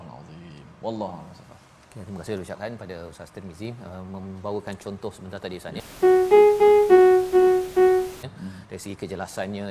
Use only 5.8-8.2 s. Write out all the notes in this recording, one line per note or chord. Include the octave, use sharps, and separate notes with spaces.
F#4
G#4
G#4
F#4
F#4
F#4